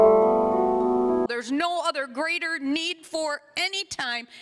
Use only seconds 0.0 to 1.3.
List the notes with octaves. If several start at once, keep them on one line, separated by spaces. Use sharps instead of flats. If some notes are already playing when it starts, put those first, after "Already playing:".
Already playing: G3 A3 F4
B3
F#4
B3
E4